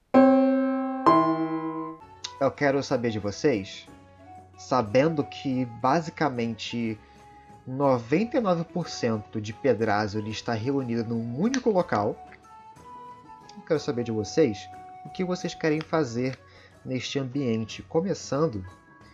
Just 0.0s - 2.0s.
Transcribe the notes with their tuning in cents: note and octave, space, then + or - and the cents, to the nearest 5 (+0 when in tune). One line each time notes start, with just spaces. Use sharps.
C4 +0 C#5 -35
D#3 +45 E4 -10 C6 +0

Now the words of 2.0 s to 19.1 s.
eu quero saber de vocês, sabendo que basicamente 99% de Pedrazo está reunido num único local. Eu quero saber de vocês o que vocês querem fazer neste ambiente, começando